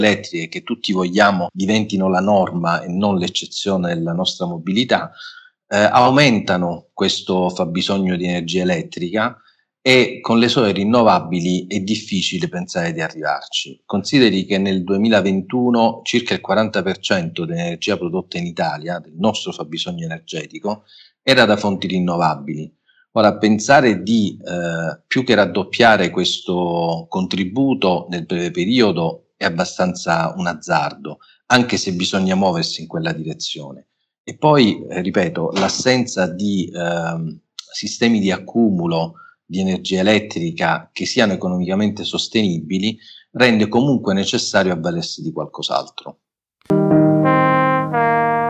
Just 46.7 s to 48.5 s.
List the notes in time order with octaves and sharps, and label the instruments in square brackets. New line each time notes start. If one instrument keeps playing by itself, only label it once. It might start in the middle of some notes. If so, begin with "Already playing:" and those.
Already playing: [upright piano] D#3 G3
D#3
[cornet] C4
A#3